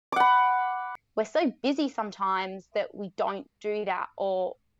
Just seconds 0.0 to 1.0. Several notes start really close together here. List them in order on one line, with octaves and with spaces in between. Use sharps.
D6 F#5 B5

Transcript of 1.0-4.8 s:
we're so busy sometimes that we don't do that or